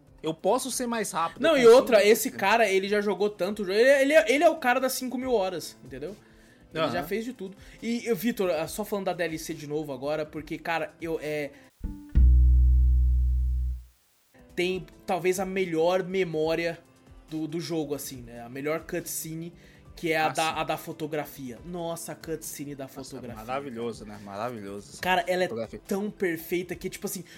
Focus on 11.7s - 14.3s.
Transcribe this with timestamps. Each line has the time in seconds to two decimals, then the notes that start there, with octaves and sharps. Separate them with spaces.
11.84 D4
12.15 B1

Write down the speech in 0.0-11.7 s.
eu posso ser mais rápido. Não, e outra, esse tempo. cara, ele já jogou tanto jogo. Ele, ele, é- ele é o cara das 5 mil horas, entendeu? Ele Aham. já fez de tudo. E, Vitor, ah, só falando da DLC de novo agora, porque, cara, eu é,